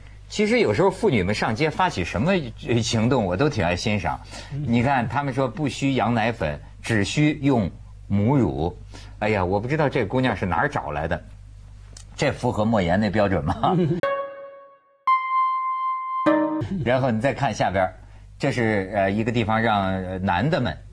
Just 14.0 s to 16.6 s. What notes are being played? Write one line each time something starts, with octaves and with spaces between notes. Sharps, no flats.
C#5
C6
D#4 D5